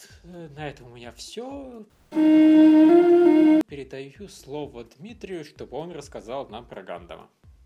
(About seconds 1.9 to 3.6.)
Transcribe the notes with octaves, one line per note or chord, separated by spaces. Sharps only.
D#4
F4
D#4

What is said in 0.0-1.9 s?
э, на этом у меня все.